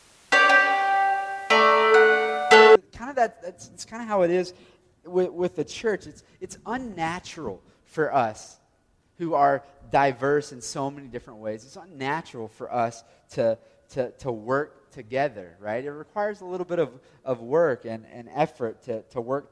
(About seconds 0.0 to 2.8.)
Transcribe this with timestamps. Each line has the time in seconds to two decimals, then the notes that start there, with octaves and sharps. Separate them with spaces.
0.32 G4 C#5 D5
0.49 G4
1.50 A3 D5 A#5
1.94 F#5
2.51 A3 A4 C#5 F#6